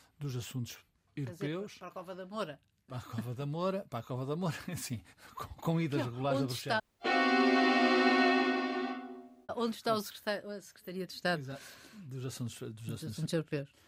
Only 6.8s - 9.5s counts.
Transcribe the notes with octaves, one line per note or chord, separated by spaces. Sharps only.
B3 C4 D#4 F#4 G4 F5